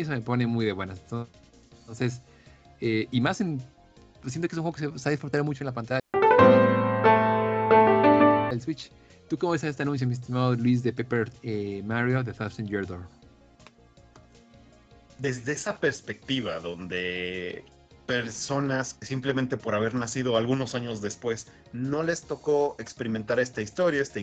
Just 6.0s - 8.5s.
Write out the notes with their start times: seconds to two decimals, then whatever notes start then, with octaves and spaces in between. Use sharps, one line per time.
6.14 G4
6.22 A4
6.31 B4
6.38 A2 G3 B3 C4 C5
7.04 A3 A4
7.71 A3 A4
7.87 G4
8.04 D4 D5
8.20 D4 D5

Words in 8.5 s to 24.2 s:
del Switch. ¿Tú cómo ves este anuncio, mi estimado Luis, de Paper eh, Mario The Thousand Year Door? Desde esa perspectiva, donde personas simplemente por haber nacido algunos años después no les tocó experimentar esta historia, este